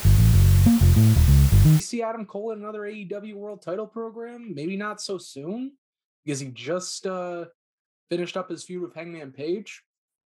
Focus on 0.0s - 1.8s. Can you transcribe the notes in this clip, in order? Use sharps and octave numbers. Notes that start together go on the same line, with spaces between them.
G1
A1
F#1
A#3
F1
A2
D#1
C#2
G1
D#3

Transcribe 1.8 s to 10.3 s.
see Adam Cole in another AEW World Title program. Maybe not so soon because he just uh, finished up his feud with Hangman Page.